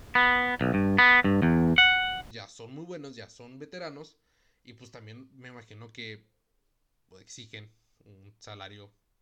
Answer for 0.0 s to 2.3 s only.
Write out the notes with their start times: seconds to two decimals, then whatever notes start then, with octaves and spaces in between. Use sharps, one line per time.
0.15 B3
0.61 B1
0.74 G2
0.98 B3
1.24 G2
1.42 E2
1.78 F#5